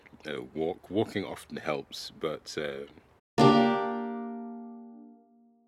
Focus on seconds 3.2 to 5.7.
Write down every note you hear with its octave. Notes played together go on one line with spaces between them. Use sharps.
A#3 D4 G4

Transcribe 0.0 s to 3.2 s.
walk. Walking often helps, but uh,